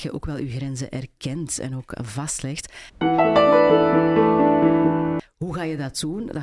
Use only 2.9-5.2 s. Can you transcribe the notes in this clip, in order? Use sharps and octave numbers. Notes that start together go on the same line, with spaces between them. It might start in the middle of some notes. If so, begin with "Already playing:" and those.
E3 F#5
E5
A3
D5
D4
B4
E3 A4
E3
A3
D4
E3
E3